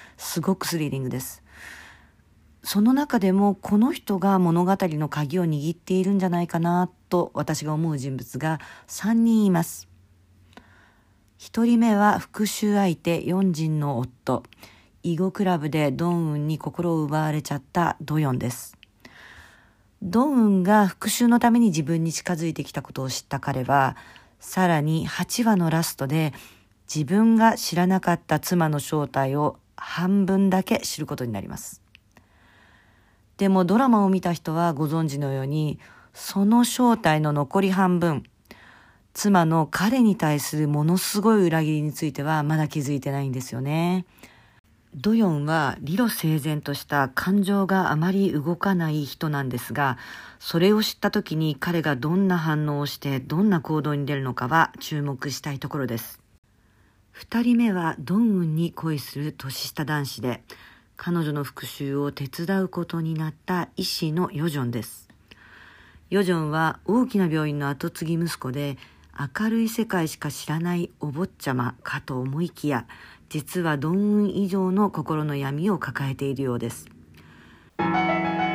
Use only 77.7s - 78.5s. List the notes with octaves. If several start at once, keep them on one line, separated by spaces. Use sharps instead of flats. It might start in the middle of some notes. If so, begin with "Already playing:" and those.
F#2 E3 G#5
F#5
E5
G#5
F#5